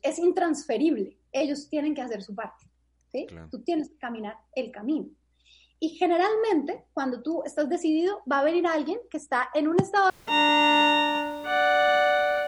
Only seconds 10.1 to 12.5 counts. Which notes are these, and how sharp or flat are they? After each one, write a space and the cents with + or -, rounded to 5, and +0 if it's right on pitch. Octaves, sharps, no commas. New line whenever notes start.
D4 +0 A#5 -15
D5 +0 F#5 +0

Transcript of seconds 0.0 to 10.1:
Es intransferible. Ellos tienen que hacer su parte. ¿sí? Tú tienes que caminar el camino. Y generalmente, cuando tú estás decidido, va a venir alguien que está en un estado